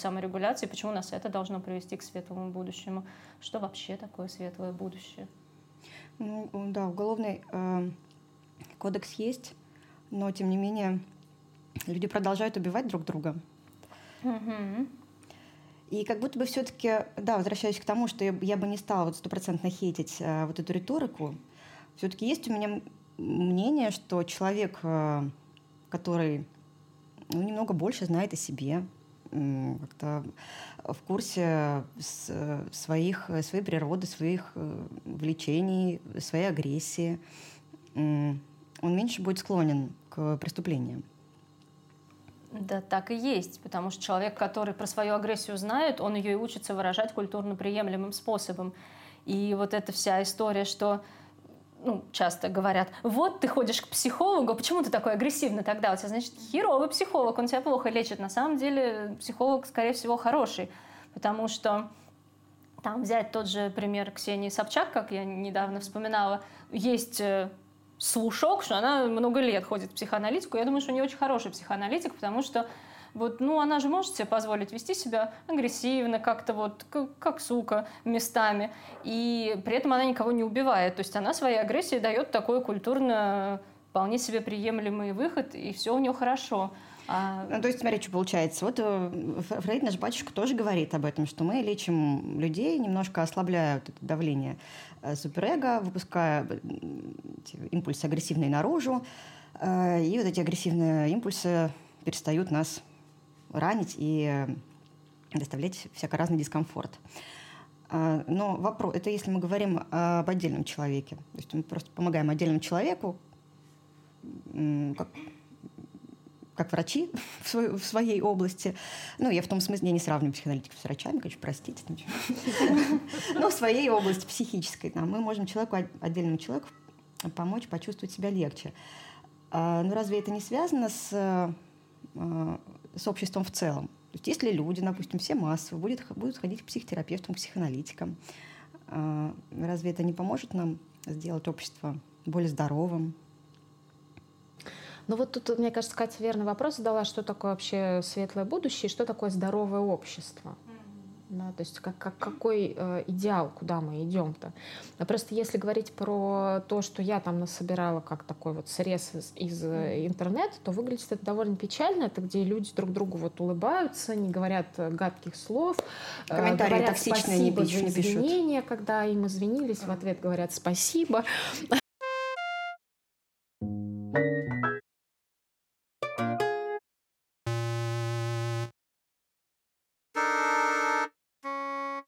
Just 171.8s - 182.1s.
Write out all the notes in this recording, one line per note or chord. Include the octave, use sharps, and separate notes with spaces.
C5
F5
G#2
D3 C#4 A#4 D5 A#6 B6
B2 B6
G#4 E6 G6 G#6
D5
A#2 D4
G#4
A#2
D4 D#4 A4 A#4
C#4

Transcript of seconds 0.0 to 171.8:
саморегуляция? Почему нас это должно привести к светлому будущему? Что вообще такое светлое будущее? Ну, да, уголовный э, кодекс есть, но тем не менее люди продолжают убивать друг друга. Угу. И как будто бы все-таки, да, возвращаясь к тому, что я, я бы не стала вот стопроцентно хейтить э, вот эту риторику, все-таки есть у меня мнение, что человек, э, который ну, немного больше знает о себе, как-то в курсе своих, своей природы, своих э, влечений, своей агрессии, он меньше будет склонен к преступлениям. Да, так и есть, потому что человек, который про свою агрессию знает, он ее и учится выражать культурно приемлемым способом. И вот эта вся история, что ну, часто говорят, вот ты ходишь к психологу, почему ты такой агрессивный тогда? У тебя, значит, херовый психолог, он тебя плохо лечит. На самом деле психолог, скорее всего, хороший, потому что там взять тот же пример Ксении Собчак, как я недавно вспоминала, есть э, слушок, что она много лет ходит в психоаналитику. Я думаю, что у нее очень хороший психоаналитик, потому что вот, ну, она же может себе позволить вести себя агрессивно, как-то вот, как, как сука местами. И при этом она никого не убивает. То есть она своей агрессией дает такой культурно вполне себе приемлемый выход, и все у нее хорошо. А... Ну, то есть, смотри, что получается. Вот э, Фрейд, наш батюшка, тоже говорит об этом, что мы лечим людей, немножко ослабляя вот это давление э, суперэго, выпуская э, импульсы агрессивные наружу, и вот эти агрессивные импульсы перестают нас ранить и доставлять всяко разный дискомфорт. А, но вопрос, это если мы говорим об отдельном человеке. То есть мы просто помогаем отдельному человеку, как, как врачи в, свой, в своей области. Ну, я в том смысле я не сравниваю психоаналитиков с врачами, конечно, простите. Но в своей области психической. Мы можем человеку, отдельному человеку помочь почувствовать себя легче. А, но разве это не связано с, а, с обществом в целом? То есть если люди, допустим, все массово будут, будут ходить к психотерапевтам, к психоаналитикам, а, разве это не поможет нам сделать общество более здоровым, ну вот тут, мне кажется, Катя верный вопрос задала, что такое вообще светлое будущее что такое здоровое общество. Да, то есть как, как, какой э, идеал, куда мы идем-то. Но просто если говорить про то, что я там насобирала как такой вот срез из, из э, интернета, то выглядит это довольно печально. Это где люди друг другу вот улыбаются, не говорят э, гадких слов. Э, Комментарии говорят токсичные спасибо не, пишут, за извинения, когда им извинились, в ответ говорят спасибо.